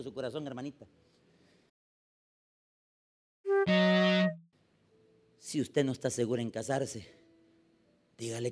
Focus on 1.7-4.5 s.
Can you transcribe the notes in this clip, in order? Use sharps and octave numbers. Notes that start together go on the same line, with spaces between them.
G4
F#3 D#5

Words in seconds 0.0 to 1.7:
de su corazón, hermanita.